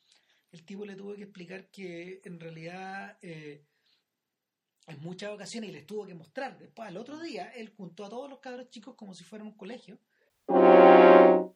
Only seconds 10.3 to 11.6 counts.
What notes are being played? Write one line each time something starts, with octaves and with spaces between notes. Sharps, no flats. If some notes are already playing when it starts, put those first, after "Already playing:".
F#3 C4 C#4 D#4 F4 G4